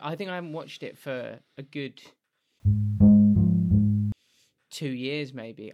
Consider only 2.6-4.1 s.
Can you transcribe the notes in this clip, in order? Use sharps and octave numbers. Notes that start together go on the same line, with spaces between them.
G#2
G#2 G#3
G#2 F3
G#2